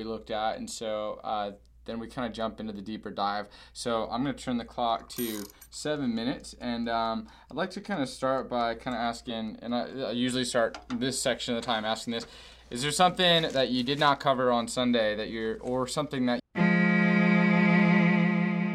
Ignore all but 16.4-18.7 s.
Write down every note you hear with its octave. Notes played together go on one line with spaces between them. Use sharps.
F3 G#3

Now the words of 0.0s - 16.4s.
looked at. And so uh, then we kind of jump into the deeper dive. So I'm going to turn the clock to seven minutes. And um, I'd like to kind of start by kind of asking, and I, I usually start this section of the time asking this. Is there something that you did not cover on Sunday that you're, or something that